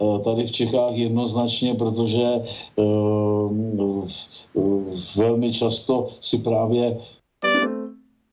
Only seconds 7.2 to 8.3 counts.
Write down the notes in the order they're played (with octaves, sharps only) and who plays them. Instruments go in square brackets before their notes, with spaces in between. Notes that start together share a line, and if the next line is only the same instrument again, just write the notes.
[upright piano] G3 B3 [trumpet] D5
[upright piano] D4
A3 C4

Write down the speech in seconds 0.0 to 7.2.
tady v Čechách jednoznačně, protože velmi často si právě